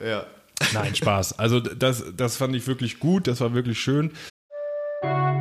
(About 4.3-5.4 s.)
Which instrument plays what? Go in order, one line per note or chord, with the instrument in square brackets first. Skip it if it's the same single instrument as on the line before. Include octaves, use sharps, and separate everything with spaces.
[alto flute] D5
[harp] C#3 C#6 C7 [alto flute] E4 [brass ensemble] F#4